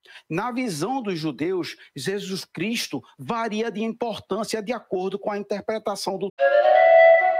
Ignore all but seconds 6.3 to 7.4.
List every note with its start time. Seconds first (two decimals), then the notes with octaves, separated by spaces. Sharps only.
6.39 C#5 F5
6.51 D5
6.62 D#5 F#5
6.74 E5
7.19 F#5